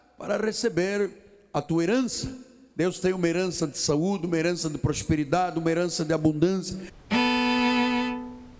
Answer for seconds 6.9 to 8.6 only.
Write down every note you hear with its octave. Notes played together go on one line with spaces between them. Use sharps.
B3 A4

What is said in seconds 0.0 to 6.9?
para receber a tua herança. Deus tem uma herança de saúde, uma herança de prosperidade, uma herança de abundância,